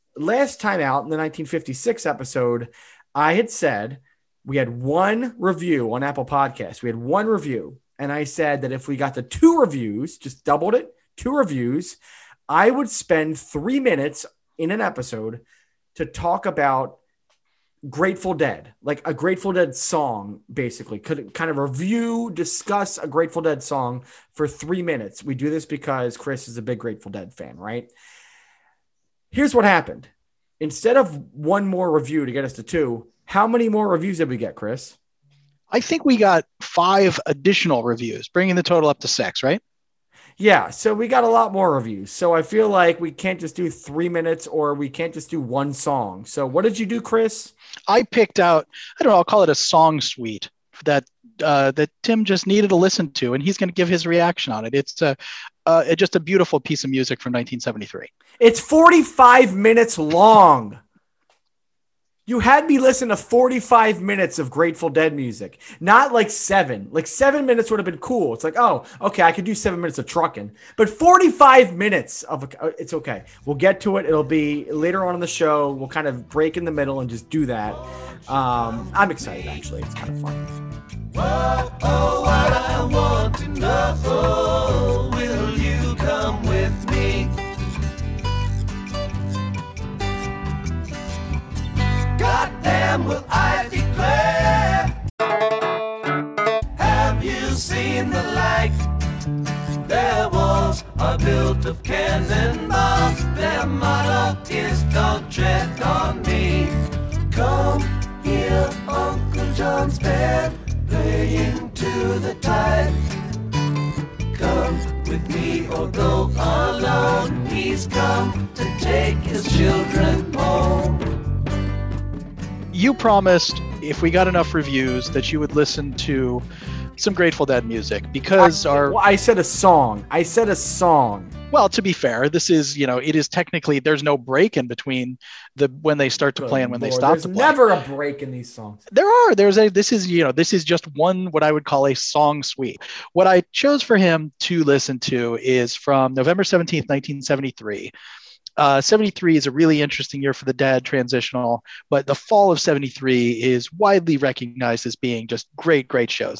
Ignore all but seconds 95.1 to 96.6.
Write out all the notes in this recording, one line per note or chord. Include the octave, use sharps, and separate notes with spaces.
E2 B2 F#3 A3
G#3
A3
A3
E2 B2 F#3 A3
G2 D3 F#3
G#3
A3